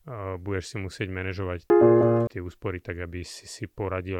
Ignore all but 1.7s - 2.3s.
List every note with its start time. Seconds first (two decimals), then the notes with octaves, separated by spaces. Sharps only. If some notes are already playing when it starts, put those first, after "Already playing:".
Already playing: F4 G#4
1.81 A#2
2.01 A#2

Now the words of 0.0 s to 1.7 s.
budeš si musieť manažovať